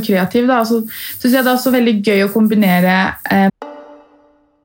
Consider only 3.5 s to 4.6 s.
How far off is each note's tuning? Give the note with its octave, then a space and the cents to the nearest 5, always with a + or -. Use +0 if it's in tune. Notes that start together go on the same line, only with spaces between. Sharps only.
D4 +5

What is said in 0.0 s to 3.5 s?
kreativ. Da. Altså, synes jeg Det er også veldig gøy å kombinere eh,